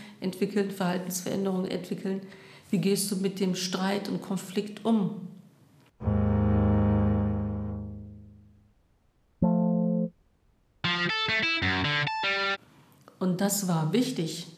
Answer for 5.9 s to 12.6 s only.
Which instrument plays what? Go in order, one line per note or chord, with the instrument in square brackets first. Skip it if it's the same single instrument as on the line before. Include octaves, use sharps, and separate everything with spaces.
[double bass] D#2 G#2
[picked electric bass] F3 A3
[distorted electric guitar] F3
A4
A3
E4
F#2
D3
A5
G3